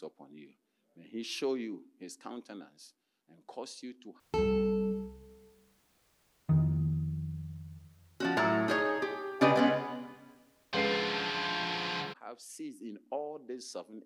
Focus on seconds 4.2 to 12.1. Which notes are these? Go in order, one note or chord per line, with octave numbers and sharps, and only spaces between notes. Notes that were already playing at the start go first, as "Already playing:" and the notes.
C2 G3 A4
F2 D#3
F3 C#4 F#4
A2 F#3 A#5
D#4 G#4 C#5
G4
C#3 D4 G4 B4 D#5
G#3 B3 C#4
C#2 D3 F3 B4 C7